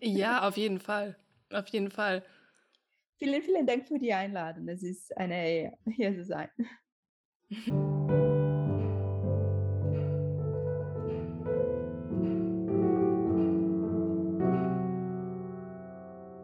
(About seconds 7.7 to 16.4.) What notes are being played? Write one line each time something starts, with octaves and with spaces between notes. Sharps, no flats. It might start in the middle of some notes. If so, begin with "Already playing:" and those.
Already playing: D2 D3 G3
D2 D3 G3 B4
G2 D3 A3
G2 D3 A3 C5
D2 D3 A3 B4
B4
D2 D3 A3 A4
B4
B4
B4
E2 B2 A3 A4
A4
B4
E2 B2 A3 C5
A2 F#3 A3
A2 F#3 A3 G4
F#4
G4
G4
F#2 E3 A3
F#2 E3 A3
C3 F#3 F#4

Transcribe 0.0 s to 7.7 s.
Ja, auf jeden Fall. Auf jeden Fall. Vielen, vielen Dank für die Einladung. Es ist eine Ehre, hier zu sein.